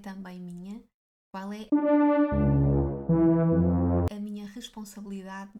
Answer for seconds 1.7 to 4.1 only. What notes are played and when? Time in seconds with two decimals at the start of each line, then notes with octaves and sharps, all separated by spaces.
1.72 D4
2.32 C#2
3.09 E3
3.52 F2